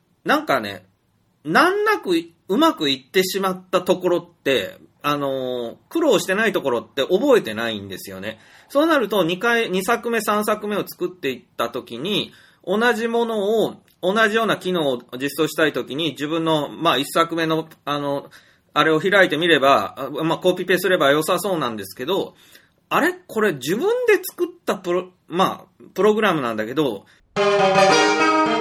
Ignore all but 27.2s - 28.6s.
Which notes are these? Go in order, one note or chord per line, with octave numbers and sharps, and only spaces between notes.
G3
F#3
F#3 D5
G#3 D#4 A#4
D#4
A3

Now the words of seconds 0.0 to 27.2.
なんかね、難なくうまくいってしまったところって、あの苦労してないところって覚えてないんですよね。そうなると2回、2作目、3作目を作っていったときに、同じものを、同じような機能を実装したいときに、自分の、まあ、1作目の、あの、あれを開いてみれば、まあ、コピペすれば良さそうなんですけど、あれ？これ自分で作ったプロ、まあ、プログラムなんだけど、